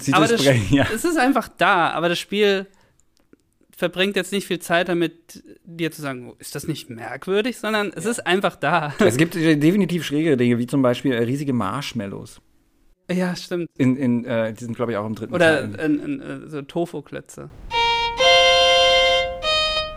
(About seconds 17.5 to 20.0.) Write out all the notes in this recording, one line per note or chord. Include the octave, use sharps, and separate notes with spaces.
A#4
C5 F5
D#5